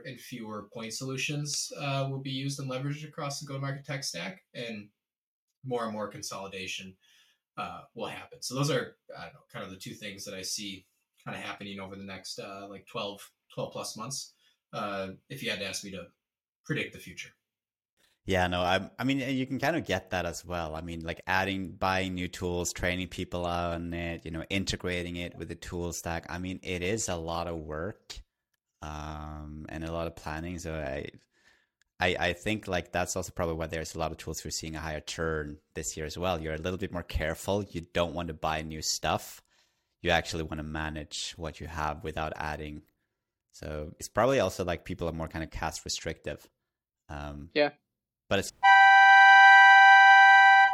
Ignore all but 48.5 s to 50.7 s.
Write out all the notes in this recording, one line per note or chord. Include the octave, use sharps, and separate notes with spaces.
G5 B5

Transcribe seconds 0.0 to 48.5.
and fewer point solutions uh, will be used and leveraged across the go-to-market tech stack, and more and more consolidation uh, will happen. So those are I don't know, kind of the two things that I see kind of happening over the next uh, like 12, 12 plus months. Uh, if you had to ask me to predict the future. Yeah, no, I, I mean, you can kind of get that as well. I mean, like adding, buying new tools, training people on it, you know, integrating it with the tool stack. I mean, it is a lot of work um, and a lot of planning. So I, I, I think like that's also probably why there's a lot of tools we're seeing a higher churn this year as well. You're a little bit more careful. You don't want to buy new stuff you actually want to manage what you have without adding. So it's probably also like people are more kind of cast restrictive. Um, yeah. But as